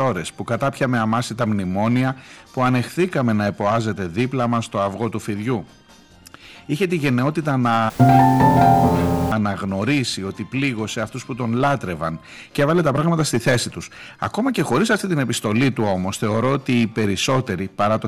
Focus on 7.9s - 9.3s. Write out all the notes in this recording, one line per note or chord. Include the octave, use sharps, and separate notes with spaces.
C3 F5
G5
A5
E1 A5
F5
G5
F2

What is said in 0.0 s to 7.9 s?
ώρες, που κατάπιαμε αμάση τα μνημόνια, που ανεχθήκαμε να εποάζεται δίπλα μας το αυγό του φιδιού είχε τη γενναιότητα να